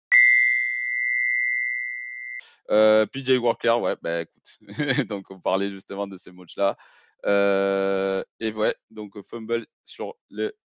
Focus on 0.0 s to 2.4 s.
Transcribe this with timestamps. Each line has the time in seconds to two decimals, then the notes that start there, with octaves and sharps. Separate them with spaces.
0.12 B6 C7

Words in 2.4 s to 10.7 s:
PJ Walker, ouais, bah écoute, donc on parlait justement de ces matchs-là. Euh, et ouais, donc fumble sur le